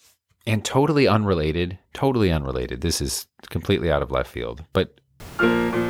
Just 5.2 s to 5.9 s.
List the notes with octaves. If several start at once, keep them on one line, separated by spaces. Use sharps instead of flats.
A#2 F3 A#3 F6
A#2 F3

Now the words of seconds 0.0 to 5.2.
And totally unrelated, totally unrelated. This is completely out of left field, but